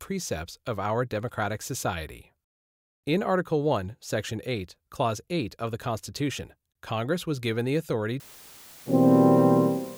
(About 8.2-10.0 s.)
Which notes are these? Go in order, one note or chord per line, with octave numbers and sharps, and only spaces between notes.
B2 E3 F#3 G3 A#3 C4